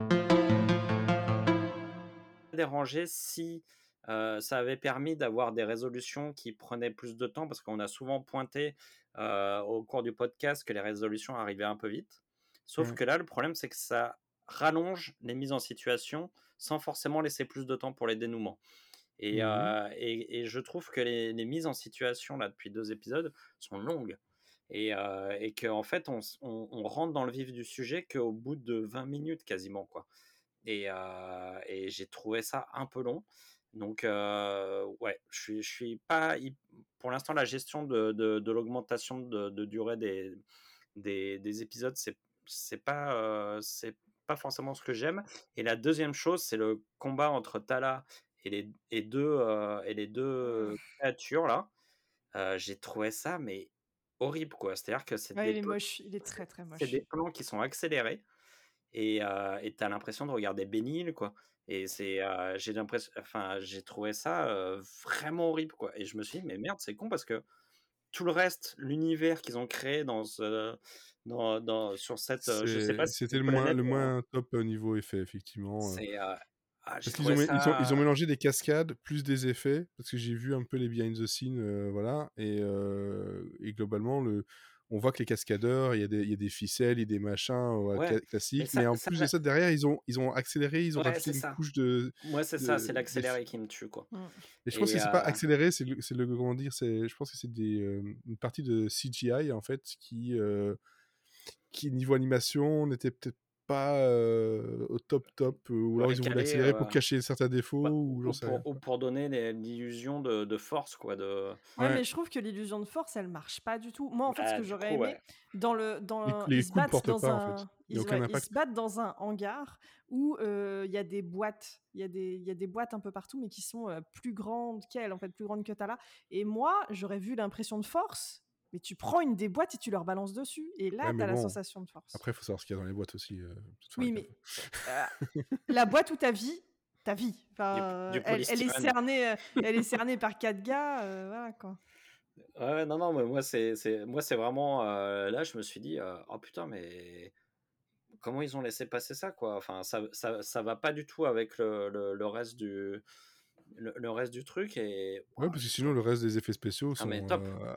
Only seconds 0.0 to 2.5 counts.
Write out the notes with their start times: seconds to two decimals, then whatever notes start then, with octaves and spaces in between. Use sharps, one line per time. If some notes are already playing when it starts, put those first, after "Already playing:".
Already playing: A2
0.11 F3
0.30 F3 E4
0.50 A2
0.69 F3
0.89 A2
1.08 F3
1.28 A2
1.47 F3 E4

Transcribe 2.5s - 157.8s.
dérangé si ça avait permis d'avoir des résolutions qui prenaient plus de temps parce qu'on a souvent pointé au cours du podcast que les résolutions arrivaient un peu vite. Sauf mmh. que là, le problème, c'est que ça rallonge les mises en situation sans forcément laisser plus de temps pour les dénouements. Et, mmh euh, et, je trouve que les, mises en situation, là, depuis deux épisodes, sont longues. Et, euh, et qu'en fait, on, on, rentre dans le vif du sujet qu'au bout de 20 minutes quasiment. quoi. Euh, et j'ai trouvé ça un peu long. Donc, euh, ouais, je suis, je suis pas. Pour l'instant, la gestion de, de, de l'augmentation de, de, durée des, des, des épisodes, c'est, c'est pas, euh, c'est pas forcément ce que j'aime. Et la deuxième chose, c'est le combat entre Tala et les, et deux, euh, et les deux créatures là. J'ai trouvé ça, mais horrible quoi. C'est-à-dire que c'est. il est moche, il est très très moche. C'est des plans qui sont accélérés et euh, tu as l'impression de regarder Bénil quoi. Et c'est, euh, j'ai l'impression, enfin, j'ai trouvé ça euh, vraiment horrible, quoi. Et je me suis dit, mais merde, c'est con parce que tout le reste, l'univers qu'ils ont créé dans, ce, dans, dans, sur cette, euh, je sais pas c'était le moins, le moins top niveau effet, effectivement. Ah, parce qu'ils ont, ils ont, ils ont, mélangé des cascades plus des effets, parce que j'ai vu un peu les behind the scenes, voilà, et, et globalement, le, on voit que les cascadeurs, il y, a des, il y a des ficelles, il y a des machins classiques, mais, en plus de ça, derrière, ils ont, ils ont accéléré, ils ont rajouté une couche de. Moi, c'est ça, c'est l'accéléré qui me tue, quoi. Mm. Et je pense que c'est pas euh, accéléré, c'est le, le, comment dire, c'est, je pense que c'est des, euh, une partie de CGI, en fait, qui, euh, qui niveau animation, n'était peut-être pas euh, au top top, euh, ou alors ils ont voulu accélérer pour euh, cacher certains défauts, bah, ou, pour, ou, pour, donner l'illusion de, de, force, quoi. De... Ouais, mais je trouve que l'illusion de force, elle marche pas du tout. Moi, en fait, ce bah, que j'aurais aimé, dans le, dans, ils, se battent dans un... Ils, se battent dans un hangar où il y a des boîtes, il y, a des, y a des boîtes un peu partout, mais qui sont plus grandes qu'elle, en fait, plus grandes que Tala. Et moi, j'aurais vu l'impression de force mais tu prends une des boîtes et tu leur balances dessus. Et là, tu as la sensation de force. Après, il faut savoir ce qu'il y a dans les boîtes aussi. Euh, oui, mais euh, la boîte où ta vie, ta vie, elle, est cernée, euh, elle est cernée par quatre gars. voilà, quoi. Ouais, non, non, mais moi, c'est, moi, c'est vraiment. là, je me suis dit, oh putain, mais comment ils ont laissé passer ça, quoi? Enfin, ça, ça, ça va pas du tout avec le, le reste du le, reste du truc est. Ouais, parce que sinon, le reste des effets spéciaux sont top. Euh,